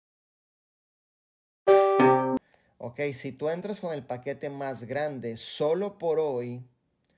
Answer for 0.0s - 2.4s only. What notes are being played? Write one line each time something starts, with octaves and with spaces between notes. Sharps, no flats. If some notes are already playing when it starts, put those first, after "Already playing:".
G4 D5
C3